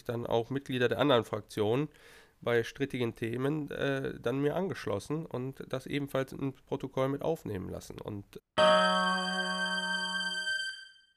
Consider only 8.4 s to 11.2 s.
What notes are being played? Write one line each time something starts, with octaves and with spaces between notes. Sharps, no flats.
F#3 D#5 G6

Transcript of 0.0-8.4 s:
dann auch Mitglieder der anderen Fraktionen bei strittigen Themen äh, dann mir angeschlossen und das ebenfalls ins Protokoll mit aufnehmen lassen. Und